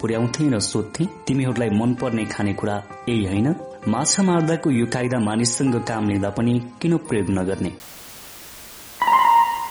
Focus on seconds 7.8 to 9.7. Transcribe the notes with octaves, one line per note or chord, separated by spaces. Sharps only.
B5
A#5
C6
B5
A#5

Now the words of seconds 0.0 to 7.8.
पुर्याउँथे र सोध्थे तिमीहरूलाई मनपर्ने खानेकुरा यही होइन? माछा मार्दाको यो कायदा मानिससँग काम लिँदा पनि किन प्रयोग नगर्ने?